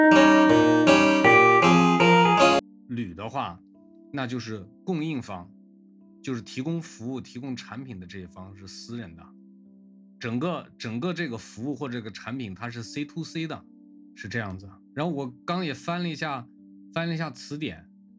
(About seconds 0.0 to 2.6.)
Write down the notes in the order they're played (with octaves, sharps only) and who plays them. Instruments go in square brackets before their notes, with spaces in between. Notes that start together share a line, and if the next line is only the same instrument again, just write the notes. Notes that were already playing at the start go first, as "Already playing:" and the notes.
Already playing: [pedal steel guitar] D#4
[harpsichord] G3 C#4
A#2
G3 C#4 G4
[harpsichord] A#2 [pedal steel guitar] G4
[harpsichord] F3 C4 [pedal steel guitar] G#4
[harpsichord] F3 [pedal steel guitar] A#4
[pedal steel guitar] G#4
[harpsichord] G#3 C#4 F4